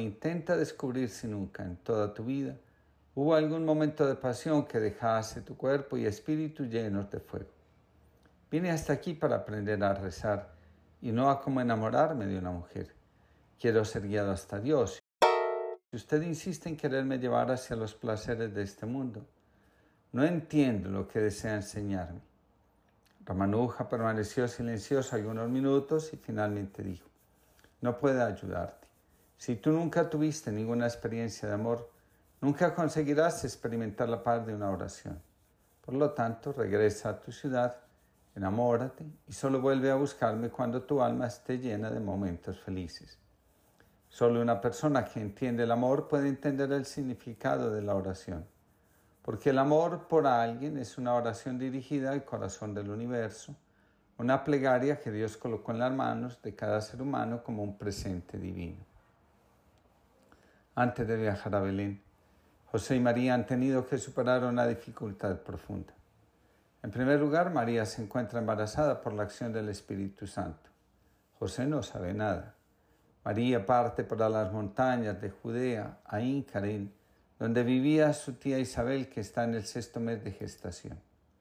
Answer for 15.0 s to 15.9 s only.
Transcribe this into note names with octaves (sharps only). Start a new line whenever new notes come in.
F#4 A4 A#4 D#5 E5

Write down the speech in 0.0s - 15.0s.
intenta descubrir si nunca en toda tu vida hubo algún momento de pasión que dejase tu cuerpo y espíritu llenos de fuego. Vine hasta aquí para aprender a rezar y no a cómo enamorarme de una mujer. Quiero ser guiado hasta Dios